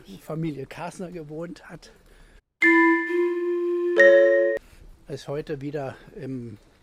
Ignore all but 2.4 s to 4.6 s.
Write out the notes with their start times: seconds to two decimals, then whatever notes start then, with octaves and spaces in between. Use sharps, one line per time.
2.62 E4 A6 C7
3.08 F4
3.97 A4 C#5 A#6